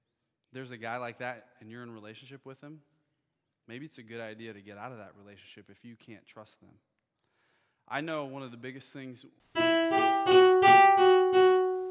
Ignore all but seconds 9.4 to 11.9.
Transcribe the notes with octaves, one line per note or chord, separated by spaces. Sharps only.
E4
G4
F#4
G4
F#4
F#4